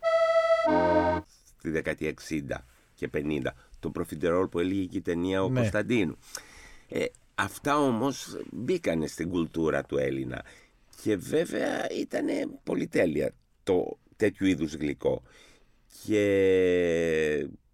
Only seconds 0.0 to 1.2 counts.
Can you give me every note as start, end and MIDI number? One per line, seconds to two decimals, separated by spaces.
0.04 0.66 76
0.66 1.18 41
0.66 1.18 63